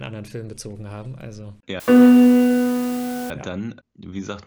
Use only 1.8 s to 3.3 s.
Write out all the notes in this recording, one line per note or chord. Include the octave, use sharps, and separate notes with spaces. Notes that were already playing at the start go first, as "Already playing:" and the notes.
B3